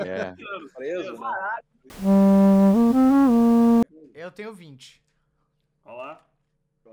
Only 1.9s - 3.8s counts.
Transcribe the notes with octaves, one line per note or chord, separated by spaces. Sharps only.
G3
A#3
C4
C#4
A#3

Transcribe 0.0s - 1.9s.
É. 15 anos. Preso, né?